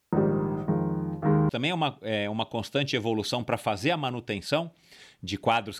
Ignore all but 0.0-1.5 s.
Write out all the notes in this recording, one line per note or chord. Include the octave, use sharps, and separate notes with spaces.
A#1 G#2 D#3 G3
F2 D#3 G#3
D#2 D#3 G#3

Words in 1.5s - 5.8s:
também é uma, é uma constante evolução para fazer a manutenção de quadros